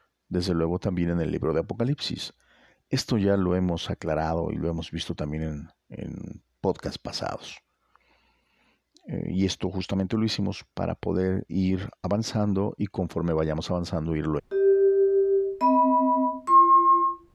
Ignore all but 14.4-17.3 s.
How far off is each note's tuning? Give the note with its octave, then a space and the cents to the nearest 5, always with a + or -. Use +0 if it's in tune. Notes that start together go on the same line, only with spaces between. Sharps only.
G4 +0 D#5 +0
C4 +0 D#5 +30 B5 -15
F4 -45 C6 +40